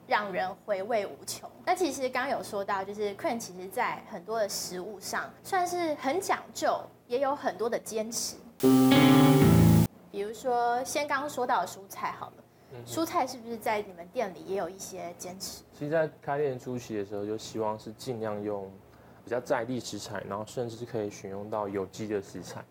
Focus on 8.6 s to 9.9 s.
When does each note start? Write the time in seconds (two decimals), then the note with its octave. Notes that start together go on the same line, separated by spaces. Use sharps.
8.64 C3
8.92 D3 C#4
9.42 E2 A2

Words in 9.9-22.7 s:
比如说，先刚刚说到的蔬菜好了，嗯、蔬菜是不是在你们店里也有一些坚持？其实，在开店初期的时候，就希望是尽量用比较在地食材，然后甚至可以选用到有机的食材。